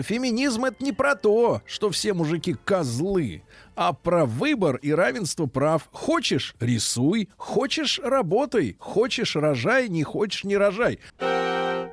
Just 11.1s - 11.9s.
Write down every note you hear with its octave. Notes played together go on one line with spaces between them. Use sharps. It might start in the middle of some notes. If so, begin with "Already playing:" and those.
F3 C4 G4 A#4 F#5 G5